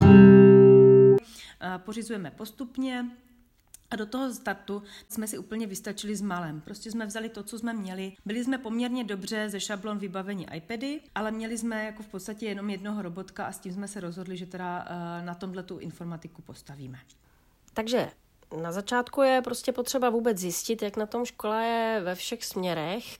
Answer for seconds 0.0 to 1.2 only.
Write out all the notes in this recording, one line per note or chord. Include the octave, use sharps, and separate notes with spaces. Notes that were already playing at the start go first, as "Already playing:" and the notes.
C3 G3